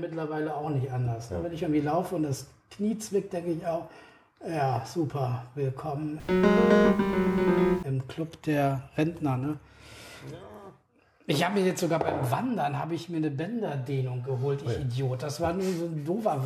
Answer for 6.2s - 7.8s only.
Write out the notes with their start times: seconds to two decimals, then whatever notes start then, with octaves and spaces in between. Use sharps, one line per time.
6.29 F#3
6.43 G#3
6.57 A#3
6.70 G#3
6.85 G3
6.99 G3
7.13 F#3
7.27 F#3
7.38 F#3
7.47 F3
7.57 F#3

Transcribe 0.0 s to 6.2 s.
mittlerweile auch nicht anders. Ja. Wenn ich irgendwie laufe und das Knie zwickt, denke ich auch, ja, super. Willkommen